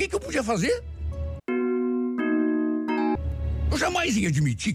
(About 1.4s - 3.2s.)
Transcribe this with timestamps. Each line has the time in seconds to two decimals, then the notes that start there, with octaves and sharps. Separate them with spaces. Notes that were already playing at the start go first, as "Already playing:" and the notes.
1.48 B3 F#4
2.18 A#3 D#4 F#4
2.88 A#3 D#4 F#4 A#5
2.98 G#5